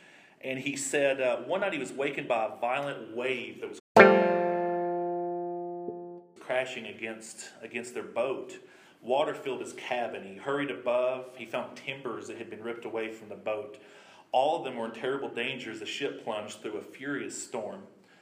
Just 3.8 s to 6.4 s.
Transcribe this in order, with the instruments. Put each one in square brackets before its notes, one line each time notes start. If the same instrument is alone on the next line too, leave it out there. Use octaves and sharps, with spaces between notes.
[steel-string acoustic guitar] F3 [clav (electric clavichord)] G3 A3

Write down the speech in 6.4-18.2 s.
crashing against, against their boat. Water filled his cabin. He hurried above. He found timbers that had been ripped away from the boat. All of them were in terrible danger as the ship plunged through a furious storm.